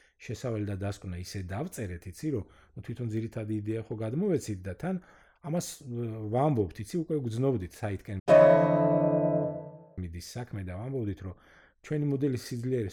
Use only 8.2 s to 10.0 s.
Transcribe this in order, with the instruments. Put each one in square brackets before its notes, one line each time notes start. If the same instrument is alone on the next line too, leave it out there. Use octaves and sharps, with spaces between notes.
[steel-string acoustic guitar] F2 D3 E3 E4 C#5 D#5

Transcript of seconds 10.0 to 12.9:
მიდის საქმე და ვამბობდით, რომ ჩვენი მოდელის სიძლიერე